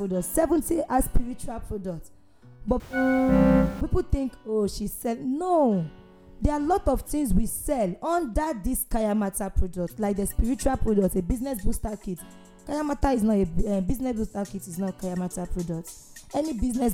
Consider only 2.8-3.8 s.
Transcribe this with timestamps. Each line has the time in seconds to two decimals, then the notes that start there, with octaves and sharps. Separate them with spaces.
2.92 C4 F#5
3.28 A1 E3 F3 G3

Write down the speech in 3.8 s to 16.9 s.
people think, oh, she said, no. There are a lot of things we sell under this Kayamata product, like the spiritual product, a business booster kit. Kayamata is not a uh, business booster kit is not Kayamata product. Any business